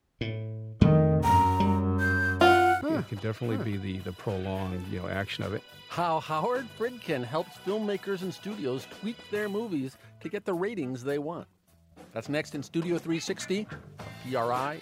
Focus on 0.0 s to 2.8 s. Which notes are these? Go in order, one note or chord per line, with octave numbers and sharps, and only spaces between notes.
A2
F2 D#3 A3
F#2 A#5
G3
G6
F4 F#5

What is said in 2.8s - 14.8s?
Huh. it can definitely Huh. be the, the prolonged, you know, action of it. How Howard Fridkin helps filmmakers and studios tweak their movies to get the ratings they want. That's next in Studio 360, PRI